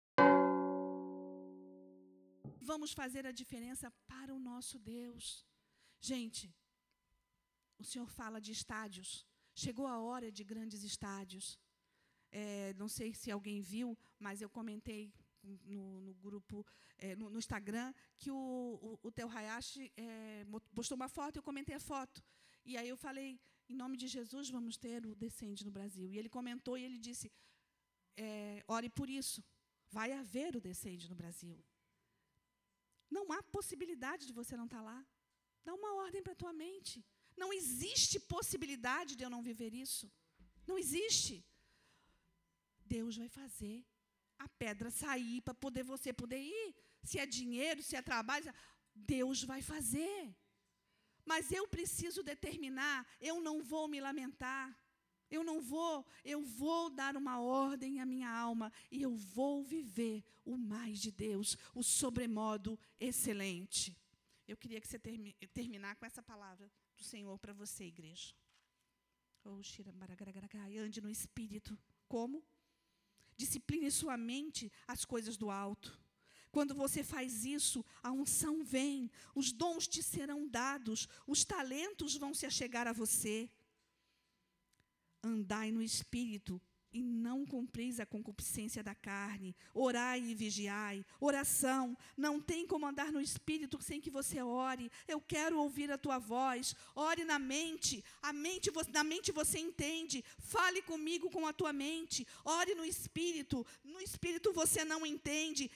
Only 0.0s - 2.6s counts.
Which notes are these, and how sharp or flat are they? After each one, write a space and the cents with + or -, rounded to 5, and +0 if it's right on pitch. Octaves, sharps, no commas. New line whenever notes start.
F#3 +15 C#4 +25 C5 -45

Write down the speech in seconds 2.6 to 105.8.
vamos fazer a diferença para o nosso Deus. Gente, o Senhor fala de estádios. Chegou a hora de grandes estádios. É, não sei se alguém viu, mas eu comentei no, no grupo, é, no, no, Instagram, que o, o, o Theo Hayashi é, postou uma foto, eu comentei a foto. E aí eu falei, em nome de Jesus, vamos ter o Descende no Brasil. E ele comentou e ele disse, é, ore por isso. Vai haver o Descende no Brasil. Não há possibilidade de você não estar lá. Dá uma ordem para a tua mente. Não existe possibilidade de eu não viver isso. Não existe. Deus vai fazer a pedra sair para poder você poder ir. Se é dinheiro, se é trabalho, Deus vai fazer. Mas eu preciso determinar, eu não vou me lamentar. Eu não vou, eu vou dar uma ordem à minha alma e eu vou viver o mais de Deus, o sobremodo excelente. Eu queria que você termi, terminar com essa palavra do Senhor para você, igreja. Oh, ande no espírito. Como? Discipline sua mente as coisas do alto. Quando você faz isso, a unção vem, os dons te serão dados, os talentos vão se achegar a você. Andai no espírito e não cumpris a concupiscência da carne. Orai e vigiai. Oração. Não tem como andar no espírito sem que você ore. Eu quero ouvir a tua voz. Ore na mente. A mente na mente você entende. Fale comigo com a tua mente. Ore no espírito. No espírito você não entende.